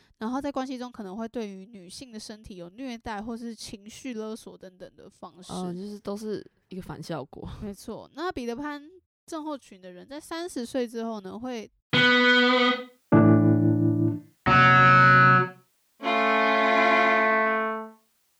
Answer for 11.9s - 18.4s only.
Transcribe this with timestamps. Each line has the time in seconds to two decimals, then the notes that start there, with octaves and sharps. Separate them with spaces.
11.94 B3
13.12 A2 E3 D4 E4
14.47 C3 F#3 A#3 C#4
16.02 A3 C#4 F4